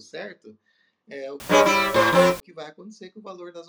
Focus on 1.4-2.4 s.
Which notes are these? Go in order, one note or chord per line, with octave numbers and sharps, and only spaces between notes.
G2 G#3 C#4
G3 E4
A2 C5
F2 C4